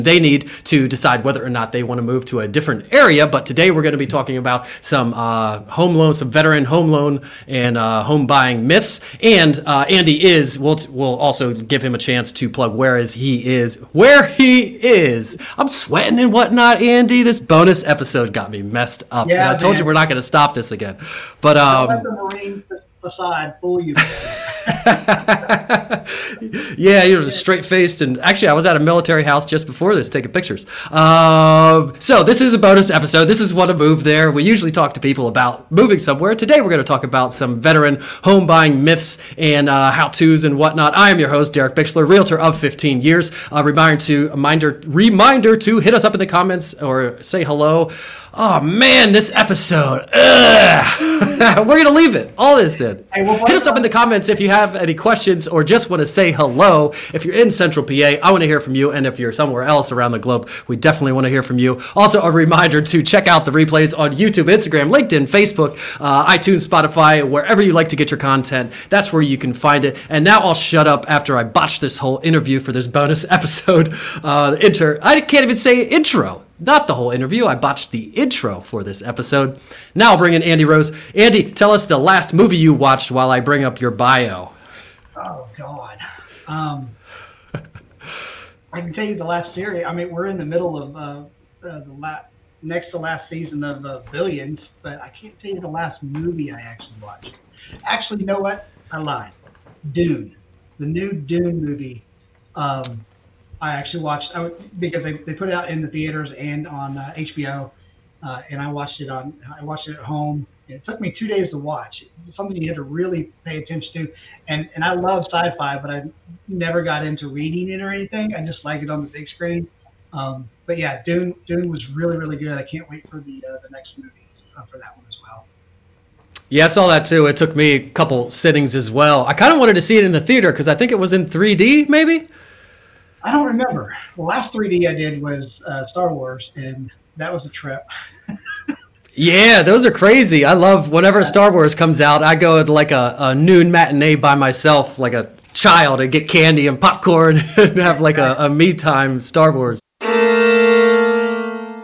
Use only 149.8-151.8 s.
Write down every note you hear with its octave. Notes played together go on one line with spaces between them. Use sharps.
A3 A#3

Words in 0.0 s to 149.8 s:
they need to decide whether or not they want to move to a different area. But today we're going to be talking about some uh, home loan, some veteran home loan and uh, home buying myths. And uh, Andy is, we'll, we'll also give him a chance to plug where is he is, where he is. I'm sweating and whatnot, Andy. This bonus episode got me messed up. Yeah, and I told man. you we're not going to stop this again. But, um, facade fool you. yeah, was straight faced, and actually, I was at a military house just before this taking pictures. Uh, so this is a bonus episode. This is what a move there. We usually talk to people about moving somewhere. Today, we're going to talk about some veteran home buying myths and uh, how tos and whatnot. I am your host, Derek Bixler, realtor of 15 years. A reminder to reminder reminder to hit us up in the comments or say hello. Oh man, this episode. We're gonna leave it. All this in. Hey, Hit us up in the comments if you have any questions or just want to say hello. If you're in Central PA, I want to hear from you. And if you're somewhere else around the globe, we definitely want to hear from you. Also, a reminder to check out the replays on YouTube, Instagram, LinkedIn, Facebook, uh, iTunes, Spotify, wherever you like to get your content. That's where you can find it. And now I'll shut up after I botched this whole interview for this bonus episode. Uh, inter. I can't even say intro not the whole interview. I botched the intro for this episode. Now I'll bring in Andy Rose. Andy, tell us the last movie you watched while I bring up your bio. Oh God, um, I can tell you the last series. I mean, we're in the middle of uh, uh, the last next to last season of uh, Billions, but I can't tell you the last movie I actually watched. Actually, you know what? I lied. Dune, the new Dune movie. Um, I actually watched I, because they, they put it out in the theaters and on uh, HBO, uh, and I watched it on I watched it at home. It took me two days to watch. It's something you had to really pay attention to, and and I love sci-fi, but I never got into reading it or anything. I just like it on the big screen. Um, but yeah, Dune Dune was really really good. I can't wait for the uh, the next movie uh, for that one as well. Yeah, I saw that too. It took me a couple sittings as well. I kind of wanted to see it in the theater because I think it was in 3D, maybe. I don't remember. The last 3D I did was uh, Star Wars, and that was a trip. yeah, those are crazy. I love whenever Star Wars comes out. I go to like a, a noon matinee by myself, like a child, and get candy and popcorn and have like a, a me time Star Wars